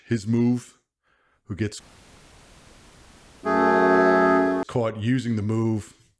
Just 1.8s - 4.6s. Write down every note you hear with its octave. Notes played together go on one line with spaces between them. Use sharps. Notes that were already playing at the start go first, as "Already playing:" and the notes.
F#2 A3 G#4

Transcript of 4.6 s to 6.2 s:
caught using the move